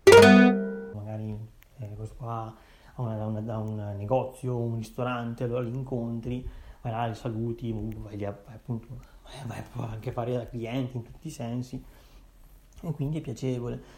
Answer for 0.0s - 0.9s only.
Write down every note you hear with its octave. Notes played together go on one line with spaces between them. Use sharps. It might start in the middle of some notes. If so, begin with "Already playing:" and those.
G4
A#4
G#3
B3